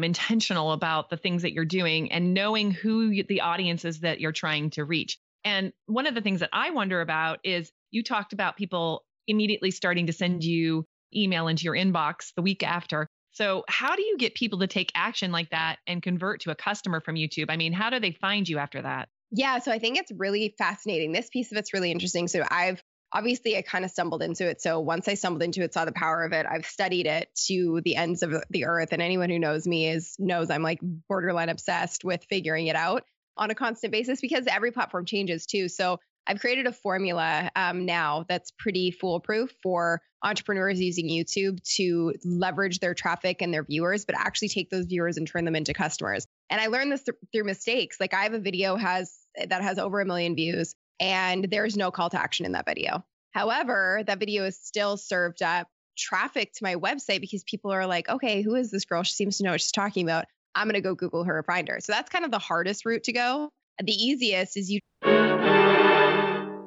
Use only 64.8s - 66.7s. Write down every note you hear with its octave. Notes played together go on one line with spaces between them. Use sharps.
D#3 G#3 A3 F#4 C#5
D#3 G3 F#4 G#4 D#5 A5